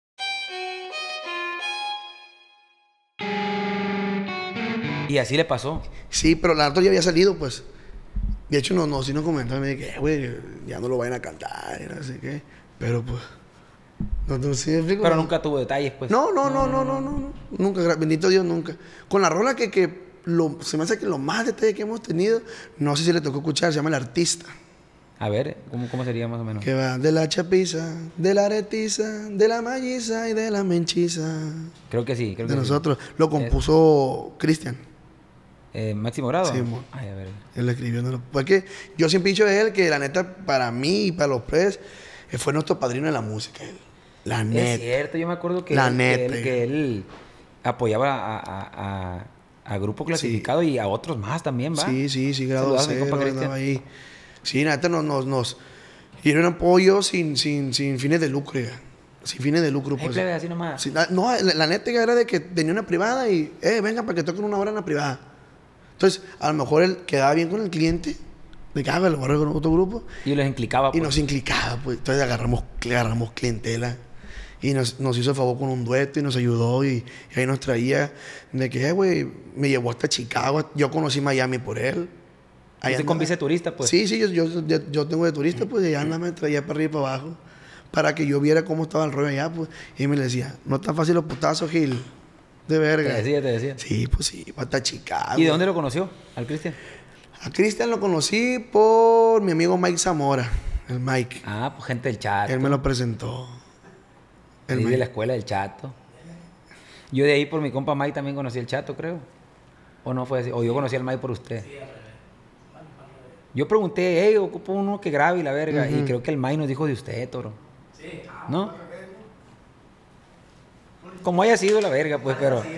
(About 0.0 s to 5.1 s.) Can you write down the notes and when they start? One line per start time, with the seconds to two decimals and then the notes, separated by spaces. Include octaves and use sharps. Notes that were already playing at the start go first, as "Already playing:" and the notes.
0.19 G5
0.50 F#4
0.92 D#5
1.24 F4
1.61 G#5
3.21 G3 G#4
4.28 F#4
4.56 A3 A#3
4.84 D3 B4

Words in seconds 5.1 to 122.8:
Y así le pasó. Sí, pero la otra ya había salido, pues. De hecho, no, no, sí nos comentaron, me dije, "Eh, güey, ya no lo vayan a cantar, y no sé qué. Pero, pues. No, no, sí, me explico? Pero nunca tuvo detalles, pues. No, no, no, no, no, no, no. Nunca, bendito Dios, nunca. Con la rola que, que lo, se me hace que lo más detalle que hemos tenido, no sé si le tocó escuchar, se llama El Artista. A ver, ¿cómo, cómo sería más o menos? Que va de la chapiza, de la aretiza, de la malliza y de la menchiza. Creo que sí, creo que De sí. nosotros. Lo compuso Cristian. Eh, ¿Máximo grado? Sí. Ay, a ver. Él escribió. No lo- Porque yo siempre he dicho de él que la neta, para mí y para los pres, fue nuestro padrino de la música. él. La Es neta. cierto, yo me acuerdo que, La él, que él- que él apoyaba a, a- a- a grupo clasificado y a otros más también, ¿va? Sí, sí, sí, grado cero, ahí. Sí, neta nos, nos, nos dieron apoyo sin, sin, sin fines de lucro, ya. Sin fines de lucro, Ay, pues. plebe, así nomás. Sí, la- no, la, la neta era de que tenía una privada y, eh, vengan para que toquen una hora en la privada. Entonces, a lo mejor él quedaba bien con el cliente De que, ah, lo con otro grupo. Y les implicaba, Y pues. nos implicaba, pues. Entonces agarramos, agarramos clientela. Y nos, nos hizo el favor con un dueto y nos ayudó. Y, y ahí nos traía de que, eh, güey, me llevó hasta Chicago. Yo conocí Miami por él. Ahí Usted con andaba. vice turista, pues. Sí, sí, yo, yo, yo, tengo de turista, pues, y allá anda, me traía para arriba y para abajo. Para que yo viera cómo estaba el rollo allá, pues. Y me decía, no tan fácil los putazos, Gil. De Te verga. decía, te decía. Sí, pues sí, hasta Chicago. ¿Y de dónde lo conoció? ¿Al Cristian? A Cristian lo conocí por mi amigo Mike Zamora, el Mike. Ah, pues gente del chat. Él me lo presentó. El de la escuela del Chato. Yo de ahí por mi compa Mike también conocí el Chato, creo. O no fue así. O yo conocí al Mike por usted. Yo pregunté, hey, ocupo uno que grabe y la verga. Y creo que el Mike nos dijo de usted, toro. Sí. ¿No? Como haya sido la verga, pues, pero.